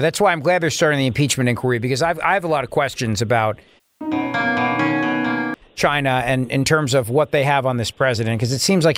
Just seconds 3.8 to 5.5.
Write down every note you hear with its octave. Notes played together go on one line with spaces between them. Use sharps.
D#4
B2 C#4
A#3
B3
B2
D#3
C#4
B2 B3
A#3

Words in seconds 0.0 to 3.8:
That's why I'm glad they're starting the impeachment inquiry because I've, I have a lot of questions about